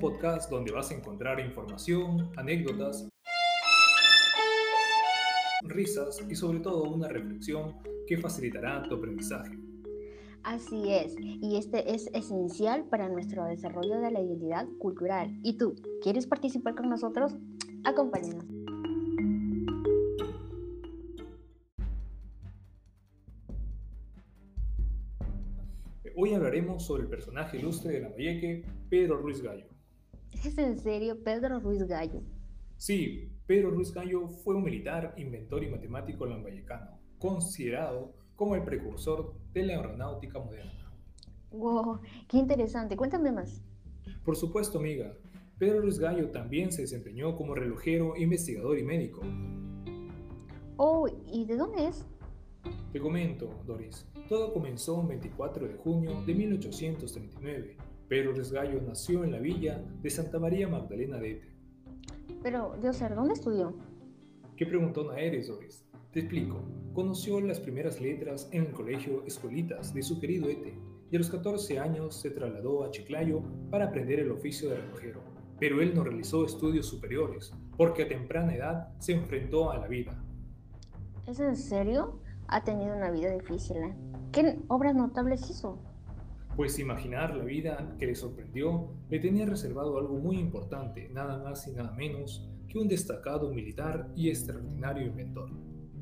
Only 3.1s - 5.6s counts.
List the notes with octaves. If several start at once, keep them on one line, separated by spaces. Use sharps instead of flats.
F5
E6
A6
A4
A5
F#5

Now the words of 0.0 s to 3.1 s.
podcast donde vas a encontrar información, anécdotas,